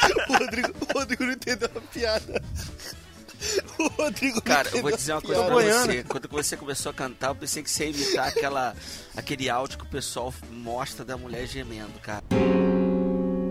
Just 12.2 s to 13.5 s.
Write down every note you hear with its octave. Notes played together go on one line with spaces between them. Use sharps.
F#3 C4 C#4 G4 G#4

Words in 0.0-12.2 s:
O Rodrigo, o Rodrigo não entendeu a piada. O Rodrigo Cara, eu vou dizer uma coisa piada. pra você. Quando você começou a cantar, eu pensei que você ia imitar aquela, aquele áudio que o pessoal mostra da mulher gemendo, cara.